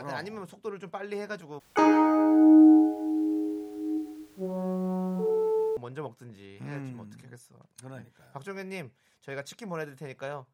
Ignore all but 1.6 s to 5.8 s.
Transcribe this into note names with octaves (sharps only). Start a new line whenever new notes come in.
D#4 G#4 F#5
F#3
A4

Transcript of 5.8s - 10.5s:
먼저 먹든지 해야지 뭐 어떻게 하겠어. 그러니까요. 박정현님 저희가 치킨 보내드릴 테니까요.